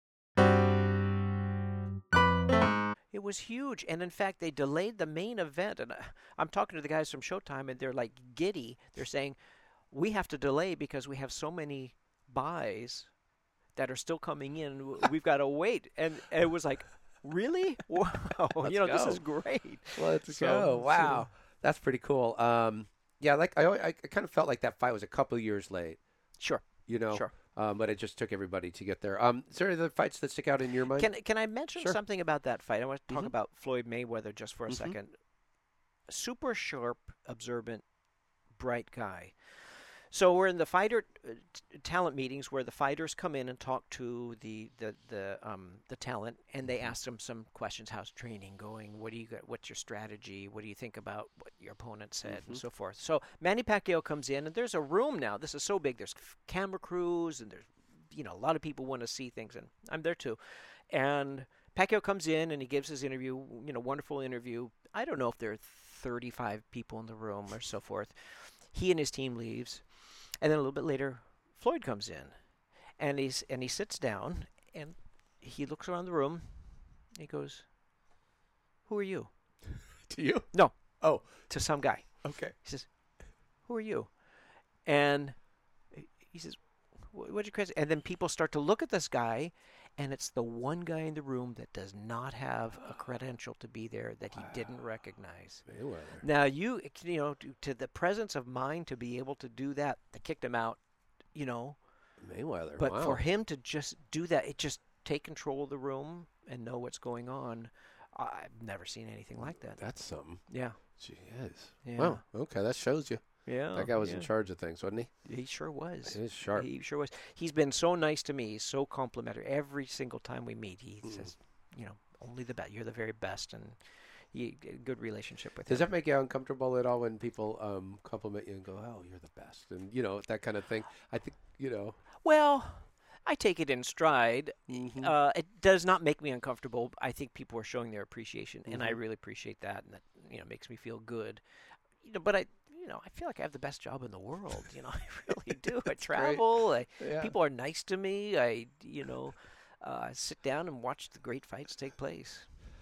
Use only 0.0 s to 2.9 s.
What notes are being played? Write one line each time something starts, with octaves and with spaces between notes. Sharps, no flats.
G2 G3 C4 F#4
F2 B4 B5 D6 F#6
A3 C4
G#2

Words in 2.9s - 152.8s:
It was huge, and in fact, they delayed the main event. And I- I'm talking to the guys from Showtime, and they're like giddy. They're saying, "We have to delay because we have so many buys that are still coming in. We've got to wait." And it was like, "Really? Wow! you know, this is great." Let's So- go! Wow, that's pretty cool. Um, yeah, like I, I kind of felt like that fight was a couple years late. Sure. You know, Sure. Um, but it just took everybody to get there. Um, is there any other fights that stick out in your mind? Can can I mention Sure. something about that fight? I want to talk Mhm. about Floyd Mayweather just for a Mhm. second. Super sharp, observant, bright guy. So we're in the fighter uh, t- talent meetings where the fighters come in and talk to the the the um, the talent, and they ask them some questions. How's training going? What do you got? What's your strategy? What do you think about what your opponent said, and so forth? So Manny Pacquiao comes in, and there's a room now. This is so big. There's f- camera crews, and there's you know a lot of people want to see things, and I'm there too. And Pacquiao comes in and he gives his interview. You know, wonderful interview. I don't know if there are 35 people in the room or so forth. He and his team leaves, and then a little bit later, Floyd comes in, and he's and he sits down and he looks around the room. He goes, "Who are you?" to you? No, Oh, to some guy. okay. He says, "Who are you?" And he says, "Wh- "What'd you crazy?" And then people start to look at this guy, and it's the one guy in the room that does not have a credential to be there that he didn't recognize. Mayweather. Now you, you know, to, to the presence of mind to be able to do that, they kicked him out, you know. Mayweather. But wow. for him to just do that, it just take control of the room and know what's going on. I've never seen anything like that. that's something. Yeah, She is. Yeah. Wow. Okay, that shows you. Yeah. that guy was in charge of things, wasn't he? He sure was. He is sharp. He sure was. He's been so nice to me. He's so complimentary. Every single time we meet, he Mm. says, you know, only the best. You're the very best, and you good relationship with Does him. that make you uncomfortable at all when people um, compliment you and go, "Oh, you're the best," and you know that kind of thing? I think you know. Well, I take it in stride. Mhm. Uh, it does not make me uncomfortable. I think people are showing their appreciation, and I Mhm. really appreciate that, and that you know makes me feel good. You know, but I, you know, I feel like I have the best job in the world. You know, I really do. I travel. I, Yeah. People are nice to me. I, you know, uh, sit down and watch the great fights take place.